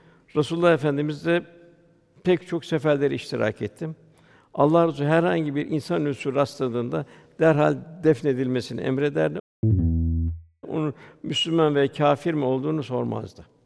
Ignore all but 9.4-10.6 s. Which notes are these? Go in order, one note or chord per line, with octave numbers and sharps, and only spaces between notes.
A2
F#2
E2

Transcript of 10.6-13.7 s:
Onun Müslüman ve kâfir mi olduğunu sormazdı.